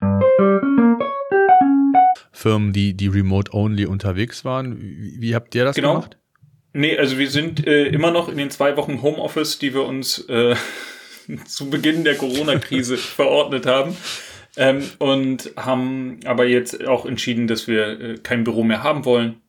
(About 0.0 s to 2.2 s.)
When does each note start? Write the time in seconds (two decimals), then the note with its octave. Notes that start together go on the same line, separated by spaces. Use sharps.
0.02 G2
0.21 C5
0.39 G3
0.63 C#4
0.78 A#3
1.00 C#5
1.32 G4
1.49 F#5
1.61 C#4
1.95 F#5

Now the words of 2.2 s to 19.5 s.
Firmen, die, die remote-only unterwegs waren. Wie, wie, habt ihr das genau. gemacht? Nee, also wir sind äh, immer noch in den zwei Wochen Homeoffice, die wir uns äh, zu Beginn der Corona-Krise verordnet haben. Ähm, und haben aber jetzt auch entschieden, dass wir äh, kein Büro mehr haben wollen,